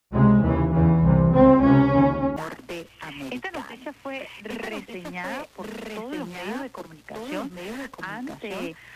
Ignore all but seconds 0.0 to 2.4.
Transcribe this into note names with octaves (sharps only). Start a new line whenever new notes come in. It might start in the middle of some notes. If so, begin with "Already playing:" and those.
C#2 C3 G#3
D#2 C#3 E3
E2 C#3 E3
C2 C3
C#2 C#3 C4
C#2 C3 C#4
D#2 C#3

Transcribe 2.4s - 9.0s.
norteamericano. Noticia fue reseñada por todos los medios de comunicación ante